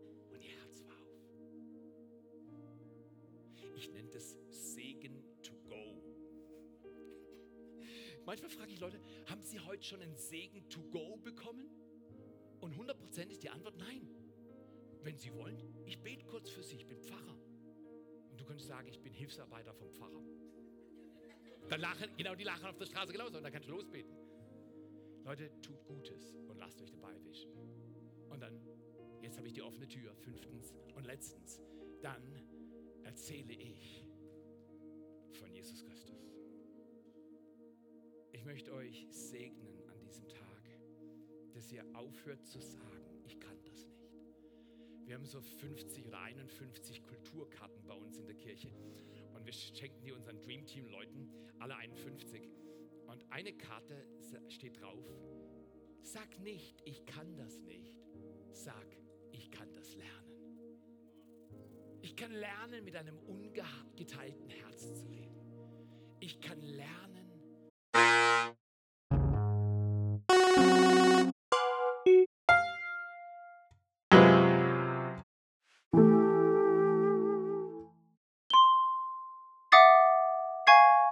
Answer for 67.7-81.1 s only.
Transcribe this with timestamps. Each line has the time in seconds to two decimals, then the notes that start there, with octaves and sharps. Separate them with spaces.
67.95 A#2
69.11 A1 D#2 C#3
69.33 G#2
70.29 F#4
70.57 F#3 C4 C#4
71.52 B4 F#5 G#5 C6 D6 F6
72.06 F#4
72.49 F5
74.12 F#2 C3 G#3 F4 B4 G7
75.93 E3 A3 G4
78.50 C6 G7
79.72 E5 F#5 D6 D#6 A6 C7
80.67 F5 G#5 C#6 G#6 C7